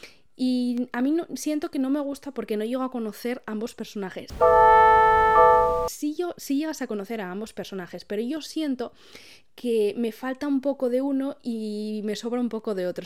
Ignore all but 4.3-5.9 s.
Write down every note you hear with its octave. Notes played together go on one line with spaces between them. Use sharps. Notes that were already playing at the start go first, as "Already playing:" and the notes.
A4 B4 E5 A5 D6
B4 E5 A5 D6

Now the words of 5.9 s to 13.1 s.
Sí, yo, sí llegas a conocer a ambos personajes, pero yo siento que me falta un poco de uno y me sobra un poco de otro.